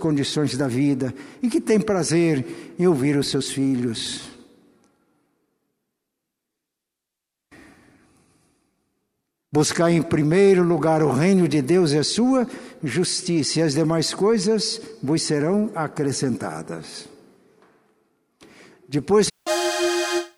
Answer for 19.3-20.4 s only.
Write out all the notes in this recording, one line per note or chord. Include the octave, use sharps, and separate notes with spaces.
F4 D#5 G#5 G6